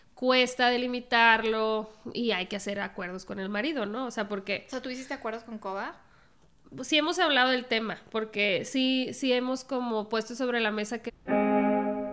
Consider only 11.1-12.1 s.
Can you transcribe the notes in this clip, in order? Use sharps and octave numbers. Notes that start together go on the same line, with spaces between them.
G#3 C4